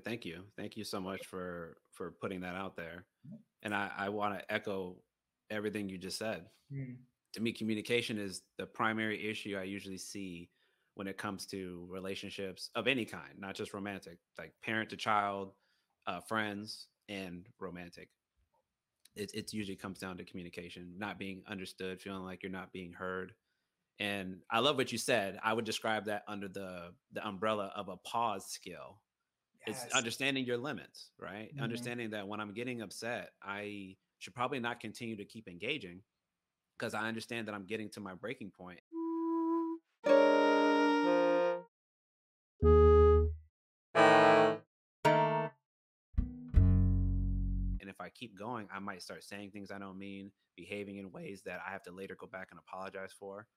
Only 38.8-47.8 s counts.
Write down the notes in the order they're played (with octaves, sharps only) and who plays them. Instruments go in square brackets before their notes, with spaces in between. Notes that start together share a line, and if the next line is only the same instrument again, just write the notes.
[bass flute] E4
[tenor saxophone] G#3 [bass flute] D4 [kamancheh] A#4 [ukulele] C#5 D5
[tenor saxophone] F3
[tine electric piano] D#2 [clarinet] G#4
[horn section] A2 D#3 E3
[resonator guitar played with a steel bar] D#3 A3 A#3
[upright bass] D#3 B3
F#1 F#2